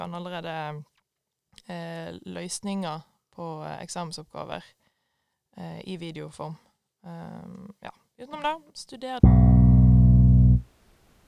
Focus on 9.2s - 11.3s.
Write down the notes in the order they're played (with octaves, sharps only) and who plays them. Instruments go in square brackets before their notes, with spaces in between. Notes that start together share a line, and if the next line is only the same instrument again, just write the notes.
[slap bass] B1 G#2